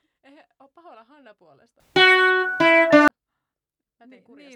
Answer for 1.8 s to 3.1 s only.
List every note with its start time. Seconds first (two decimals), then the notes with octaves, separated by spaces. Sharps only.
1.96 F#4
2.60 E4
2.92 D4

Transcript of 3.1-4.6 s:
Mä tein niin, kurjasti.